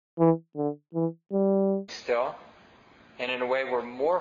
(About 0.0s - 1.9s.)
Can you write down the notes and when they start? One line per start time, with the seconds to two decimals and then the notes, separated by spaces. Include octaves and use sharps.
0.19 E3
0.57 D3
0.94 E3
1.33 G3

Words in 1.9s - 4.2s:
still, and in a way we're more